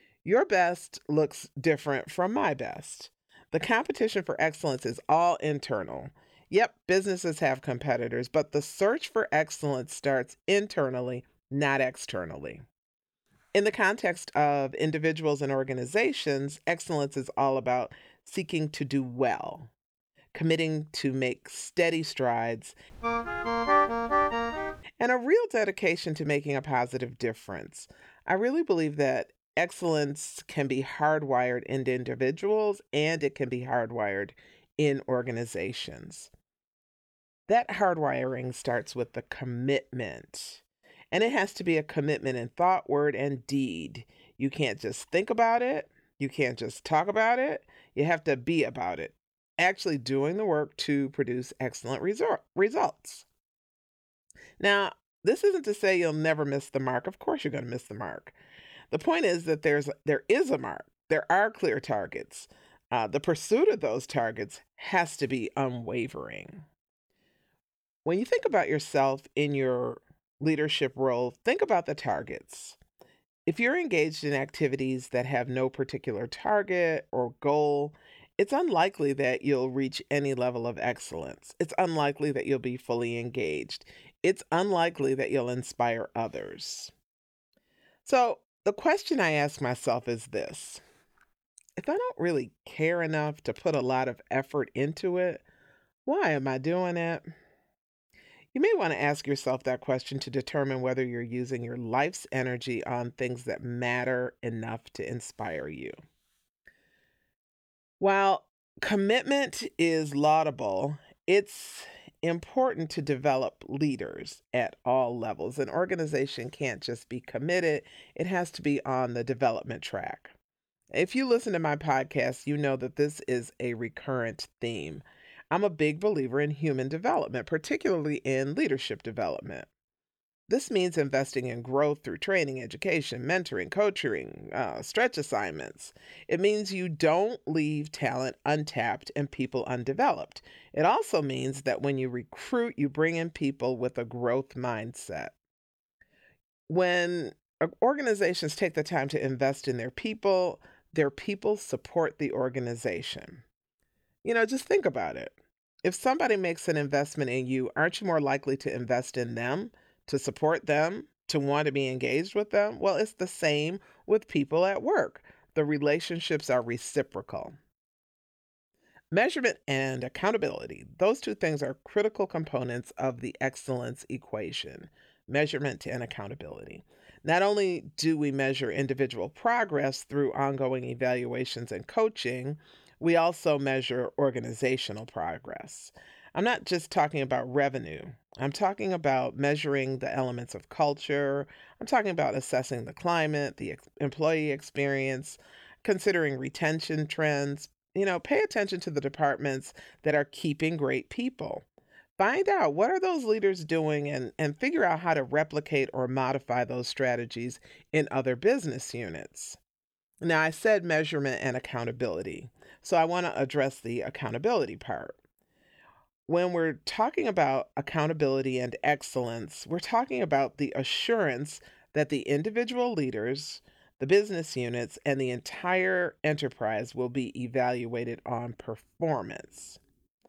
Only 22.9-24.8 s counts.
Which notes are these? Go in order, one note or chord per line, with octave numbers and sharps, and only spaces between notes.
A#3 D6
F4 G#4
A#3 C6
D4 G4
A#3
D4 G4
A#3 A#5
D#4 G4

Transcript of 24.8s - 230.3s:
and a real dedication to making a positive difference. I really believe that excellence can be hardwired into individuals and it can be hardwired in organizations. That hardwiring starts with the commitment. And it has to be a commitment in thought, word, and deed. You can't just think about it. You can't just talk about it. You have to be about it, actually doing the work to produce excellent resor- results. Now, this isn't to say you'll never miss the mark. Of course, you're going to miss the mark. The point is that there's there is a mark. There are clear targets. Uh, the pursuit of those targets has to be unwavering. When you think about yourself in your leadership role, think about the targets. If you're engaged in activities that have no particular target or goal, it's unlikely that you'll reach any level of excellence. It's unlikely that you'll be fully engaged. It's unlikely that you'll inspire others. So, the question I ask myself is this If I don't really care enough to put a lot of effort into it, why am I doing it? You may want to ask yourself that question to determine whether you're using your life's energy on things that matter enough to inspire you. While commitment is laudable, it's important to develop leaders at all levels. An organization can't just be committed, it has to be on the development track. If you listen to my podcast, you know that this is a recurrent theme. I'm a big believer in human development, particularly in leadership development. This means investing in growth through training, education, mentoring, coaching, uh, stretch assignments. It means you don't leave talent untapped and people undeveloped. It also means that when you recruit, you bring in people with a growth mindset. When organizations take the time to invest in their people, their people support the organization. You know, just think about it. If somebody makes an investment in you, aren't you more likely to invest in them? to support them, to want to be engaged with them? Well, it's the same with people at work. The relationships are reciprocal. Measurement and accountability, those two things are critical components of the excellence equation measurement and accountability. Not only do we measure individual progress through ongoing evaluations and coaching, we also measure organizational progress. I'm not just talking about revenue. I'm talking about measuring the elements of culture. I'm talking about assessing the climate, the ex- employee experience, considering retention trends. You know, pay attention to the departments that are keeping great people. Find out what are those leaders doing and, and figure out how to replicate or modify those strategies in other business units. Now, I said measurement and accountability, so I want to address the accountability part when we're talking about accountability and excellence, we're talking about the assurance that the individual leaders, the business units, and the entire enterprise will be evaluated on performance.